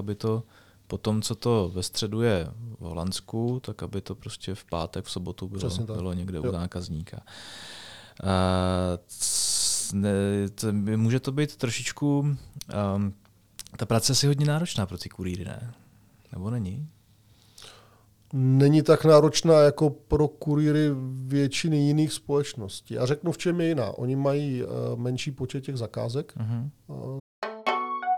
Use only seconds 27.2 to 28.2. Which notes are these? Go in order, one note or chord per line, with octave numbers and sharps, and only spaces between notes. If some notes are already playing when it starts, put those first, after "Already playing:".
A3
B3 F#4 A4 C#6
F#5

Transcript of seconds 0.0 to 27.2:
aby to po tom, co to ve středu je v Holandsku, tak aby to prostě v pátek, v sobotu bylo, bylo někde jo. u zákazníka. A, ne, to, může to být trošičku, um, ta práce je asi hodně náročná pro ty kurýry, ne? Nebo není? Není tak náročná jako pro kurýry většiny jiných společností. A řeknu, v čem je jiná. Oni mají uh, menší počet těch zakázek. Uh-huh. Uh,